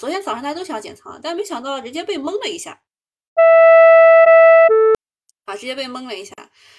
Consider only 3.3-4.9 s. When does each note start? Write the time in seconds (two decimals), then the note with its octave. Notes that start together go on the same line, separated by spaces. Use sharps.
3.38 E5
4.26 E5
4.70 A4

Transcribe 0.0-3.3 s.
昨天早上大家都想要减仓，但没想到直接被蒙了一下，